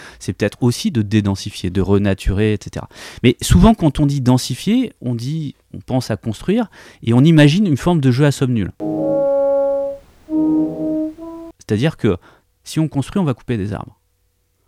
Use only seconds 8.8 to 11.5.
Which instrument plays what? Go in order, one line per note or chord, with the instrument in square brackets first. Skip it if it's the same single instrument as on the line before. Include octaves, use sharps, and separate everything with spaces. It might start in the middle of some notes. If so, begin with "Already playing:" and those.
Already playing: [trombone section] A1 G#2 D#3
C#4
E2 D#3 D#4
D#4
E4